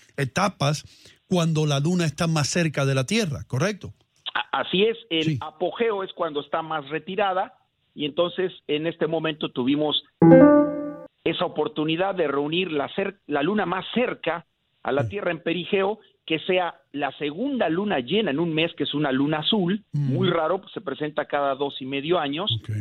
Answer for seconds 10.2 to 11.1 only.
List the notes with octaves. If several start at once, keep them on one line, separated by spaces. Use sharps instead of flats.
E3
C4
D4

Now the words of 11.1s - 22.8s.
esa oportunidad de reunir la, la luna más cerca a la Tierra en perigeo, que sea la segunda luna llena en un mes, que es una luna azul, muy raro, pues, se presenta cada dos y medio años,